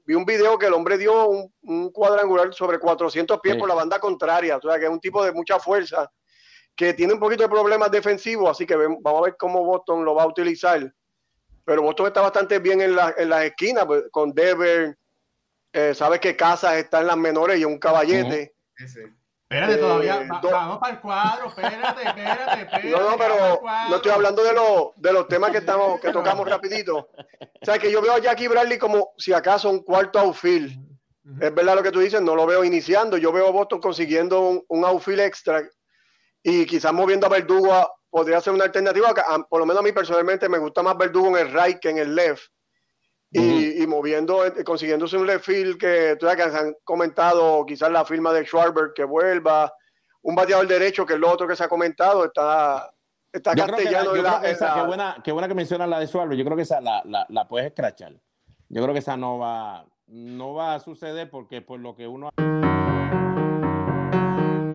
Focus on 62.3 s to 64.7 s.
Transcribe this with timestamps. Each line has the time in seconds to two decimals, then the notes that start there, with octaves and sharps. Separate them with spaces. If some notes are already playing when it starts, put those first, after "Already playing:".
62.38 D#3
62.63 F#2
62.87 F#1
63.12 F#3
63.37 D#3
63.63 F#2
63.88 F#1
64.12 F#3
64.38 D#3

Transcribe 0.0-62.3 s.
Vi un video que el hombre dio un, un cuadrangular sobre 400 pies Sí. por la banda contraria, o sea que es un tipo de mucha fuerza que tiene un poquito de problemas defensivos, así que vamos a ver cómo Boston lo va a utilizar. Pero Boston está bastante bien en, la- en las esquinas, pues, con Dever, eh, sabes que Casas está en las menores y es un caballete. Ese. Espérate, Eh, todavía. va- do- vamos para el cuadro. Espérate, espérate, espérate. No, no, pero no estoy hablando de, los de los temas que estamos que tocamos rapidito. O sea, que yo veo a Jackie Bradley como si acaso un cuarto outfield. Es verdad lo que tú dices, no lo veo iniciando. Yo veo a Boston consiguiendo un, un outfield extra y quizás moviendo a Verdugo a- podría ser una alternativa. a- por lo menos a mí personalmente me gusta más Verdugo en el right que en el left. Y, y moviendo, eh, consiguiéndose un field que tú sabes que se han comentado, quizás la firma de Schwarber que vuelva, un bateador derecho que es lo otro que se ha comentado, está, está Yo creo que, la- castellano yo en la, que en esa, la- qué buena, qué buena que mencionas la de Suárez. Yo creo que esa la, la, la puedes escrachar. Yo creo que esa no va, no va a suceder porque por lo que uno